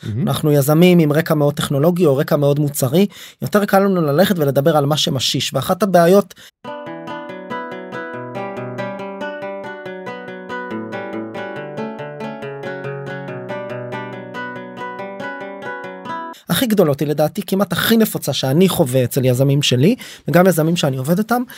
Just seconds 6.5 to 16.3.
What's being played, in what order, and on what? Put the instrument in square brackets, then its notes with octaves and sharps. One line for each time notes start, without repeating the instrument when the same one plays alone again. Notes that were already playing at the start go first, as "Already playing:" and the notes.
[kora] B3 D4
E3
B3 D4
F#3
B3 E4 B4
F#3
B3 E4 B4
B2
G3 C#4 G4
B2
G3 C#4 G4
G3
D4 F#4
G3
D4 F#4
F#3
B3 F#4 B4
F#3
B3 F#4 B4
A2
G3 C#4 F#4
A2
G3 C#4 F#4
D3
A3 C#4
D3
A3 C#4
C#3
F#3 C#4 F#4
C#3
F#3 C#4 F#4
B2
G3 D4 G4
B2
G3 D4 G4
F#3
B3 F#4 B4
F#3
B3 F#4 B4
G3
C#4 F#4 B4
G3
C#4 F#4 B4
F#3
B3 E4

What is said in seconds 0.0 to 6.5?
אנחנו יזמים עם רקע מאוד טכנולוגי או רקע מאוד מוצרי יותר קל לנו ללכת ולדבר על מה שמשיש ואחת הבעיות